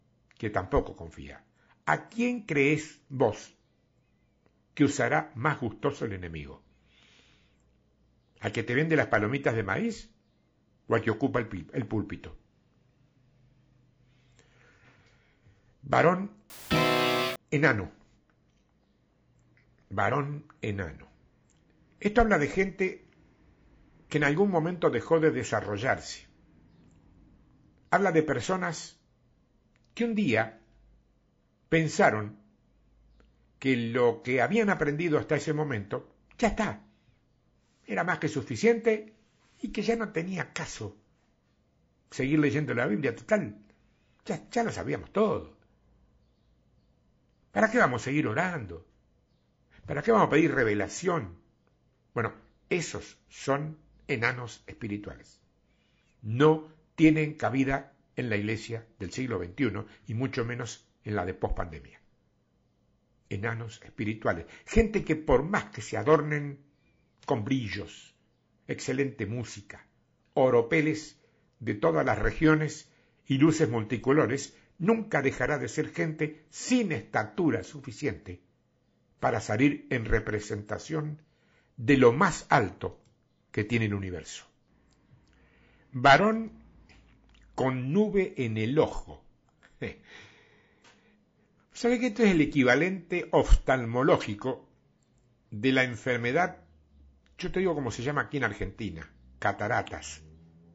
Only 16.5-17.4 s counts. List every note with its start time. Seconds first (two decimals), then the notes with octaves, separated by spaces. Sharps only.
16.71 B2 D#3 C4 C5 D5 E5